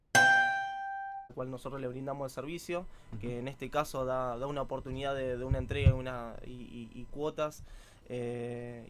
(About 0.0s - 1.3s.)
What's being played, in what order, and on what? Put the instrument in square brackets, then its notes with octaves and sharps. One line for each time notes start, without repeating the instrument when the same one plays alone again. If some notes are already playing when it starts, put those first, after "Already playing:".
[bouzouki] G5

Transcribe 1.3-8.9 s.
cual nosotros le brindamos el servicio que en este caso da, da una oportunidad de, de una entrega una, y, y- y cuotas eh,